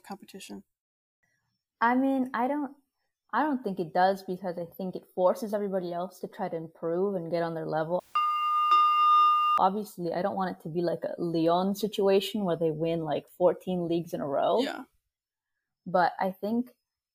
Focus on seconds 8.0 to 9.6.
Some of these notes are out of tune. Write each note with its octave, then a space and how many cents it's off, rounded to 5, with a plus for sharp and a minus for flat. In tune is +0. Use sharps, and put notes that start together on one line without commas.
D#6 -40
D#6 -40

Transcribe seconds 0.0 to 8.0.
competition I mean, I don't I don't think it does because I think it forces everybody else to try to improve and get on their level.